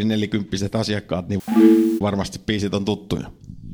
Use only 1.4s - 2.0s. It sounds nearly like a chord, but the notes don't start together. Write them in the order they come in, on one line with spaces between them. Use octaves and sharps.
A3 A#3 E4 A4